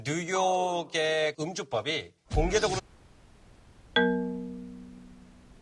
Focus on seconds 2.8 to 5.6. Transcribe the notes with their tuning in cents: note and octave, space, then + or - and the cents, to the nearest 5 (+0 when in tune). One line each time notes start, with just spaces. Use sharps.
F#3 +0 B3 +0 A#4 +10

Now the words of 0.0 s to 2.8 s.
뉴욕의 음주법이 공개적으로